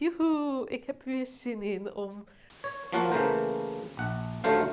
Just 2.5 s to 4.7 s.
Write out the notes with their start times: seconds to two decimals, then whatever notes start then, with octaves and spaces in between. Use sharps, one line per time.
2.64 C#5
2.92 F3 F#3 A#3 F4 F#4
3.12 C#3 E3 A3 A#3 A#4 C5
3.97 A#1 F#5
4.44 D#2 D3 F#3 A3 C5 F5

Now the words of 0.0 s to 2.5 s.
Joehoe! Ik heb er weer zin in om